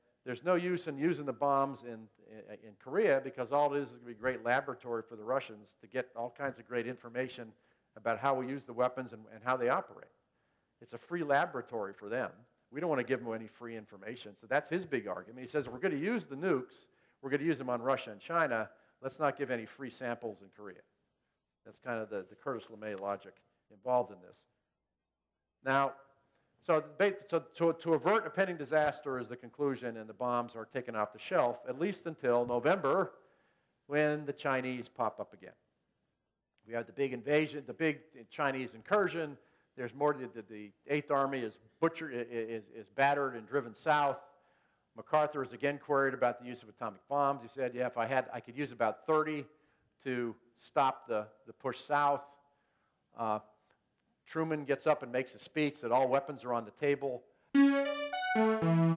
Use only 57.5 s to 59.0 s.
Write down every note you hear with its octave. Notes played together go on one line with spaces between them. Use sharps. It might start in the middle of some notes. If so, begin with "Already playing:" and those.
C#4
D5
F#5
A3
E3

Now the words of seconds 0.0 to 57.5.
there's no use in using the bombs in, in, Korea because all it is is going to be a great laboratory for the Russians to get all kinds of great information about how we use the weapons and, and how they operate. It's a free laboratory for them. We don't want to give them any free information. So that's his big argument. He says we're going to use the nukes, we're going to use them on Russia and China. Let's not give any free samples in Korea. That's kind of the, the Curtis LeMay logic involved in this. Now, so, so to, to avert a pending disaster is the conclusion, and the bombs are taken off the shelf, at least until November, when the Chinese pop up again. We have the big invasion, the big Chinese incursion. There's more. The, the Eighth Army is butchered, is, is battered and driven south. MacArthur is again queried about the use of atomic bombs. He said, "Yeah, if I had, I could use about 30 to stop the, the push south." Uh, Truman gets up and makes a speech that all weapons are on the table,